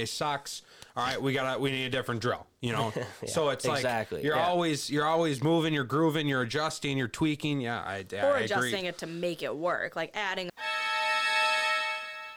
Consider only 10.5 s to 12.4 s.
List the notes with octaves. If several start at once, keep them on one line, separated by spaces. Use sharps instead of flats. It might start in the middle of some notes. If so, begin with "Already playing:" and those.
D#5 A5 E6 G#6 A#6 C#7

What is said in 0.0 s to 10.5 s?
sucks. All right, we gotta we need a different drill. You know, so it's like exactly, you're yeah. always you're always moving, you're grooving, you're adjusting, you're tweaking. Yeah, I, yeah, Or I adjusting agree. it to make it work, like adding